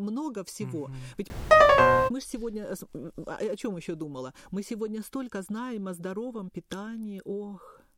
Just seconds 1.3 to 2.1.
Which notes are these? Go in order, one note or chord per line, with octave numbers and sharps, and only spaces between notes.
D#5
D5
C#5
B2 C5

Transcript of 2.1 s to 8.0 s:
мы же сегодня... О чем еще думала? Мы сегодня столько знаем о здоровом питании. Ох,